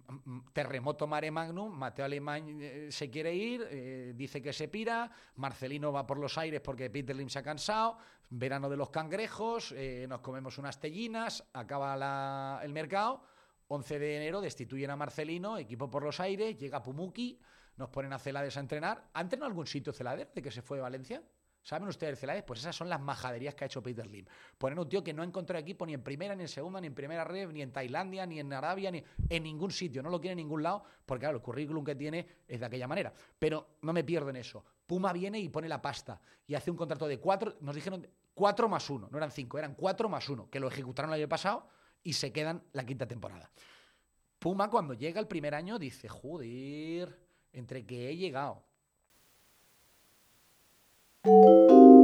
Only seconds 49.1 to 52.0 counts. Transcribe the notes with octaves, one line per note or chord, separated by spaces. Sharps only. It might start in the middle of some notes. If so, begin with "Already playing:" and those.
G3 A4 F#5
E4 C5
C4 D#4 F#4 G4 A#4 F5